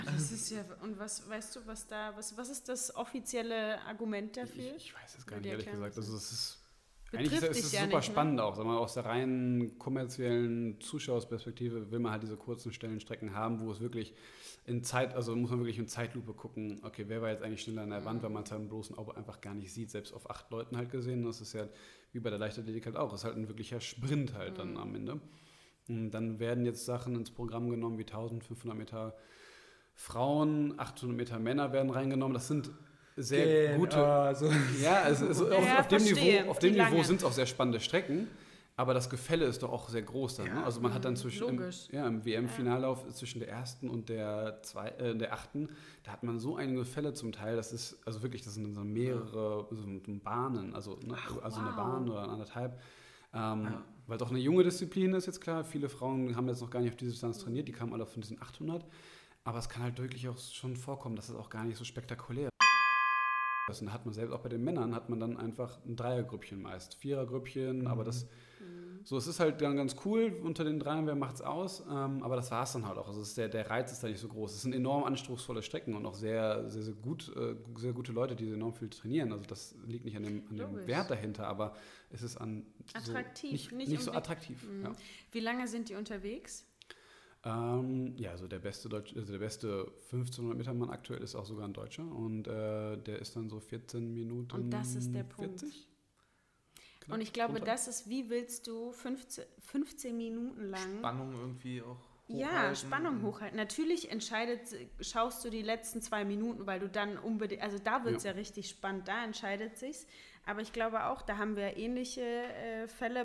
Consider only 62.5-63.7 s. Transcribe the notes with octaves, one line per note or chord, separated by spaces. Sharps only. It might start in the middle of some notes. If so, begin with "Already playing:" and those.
C6 D6 G#6 B6 D#7 G7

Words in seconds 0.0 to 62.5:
Das ist ja, und was weißt du, was da, was, was ist das offizielle Argument dafür? Ich, ich weiß es gar nicht, ehrlich gesagt. Also es ist, Betrifft eigentlich ist es ja super nicht, ne? spannend auch. Sag mal, aus der reinen kommerziellen Zuschauersperspektive will man halt diese kurzen Stellenstrecken haben, wo es wirklich in Zeit, also muss man wirklich in Zeitlupe gucken, okay, wer war jetzt eigentlich schneller an der Wand, weil man es halt im bloßen Auge einfach gar nicht sieht, selbst auf acht Leuten halt gesehen. Das ist ja wie bei der Leichtathletik halt auch. Das ist halt ein wirklicher Sprint halt dann am Ende. Und dann werden jetzt Sachen ins Programm genommen wie 1500 Meter Frauen, 800 Meter Männer werden reingenommen. Das sind sehr gute. Ja, es ist, auf, Ja, auf dem verstehe. Niveau, auf dem Wie Niveau lange? sind es auch sehr spannende Strecken. Aber das Gefälle ist doch auch sehr groß dann. Ne? Also man hat dann zwischen im, logisch. ja, im WM-Finallauf zwischen der ersten und der, zwei, äh, der achten, da hat man so ein Gefälle zum Teil, das ist, also wirklich, das sind so mehrere so Bahnen, also, ne, also eine wow. Bahn oder anderthalb. Ähm, Weil doch eine junge Disziplin ist jetzt klar. Viele Frauen haben jetzt noch gar nicht auf diese Distanz trainiert, die kamen alle von diesen 800. Aber es kann halt wirklich auch schon vorkommen, dass es auch gar nicht so spektakulär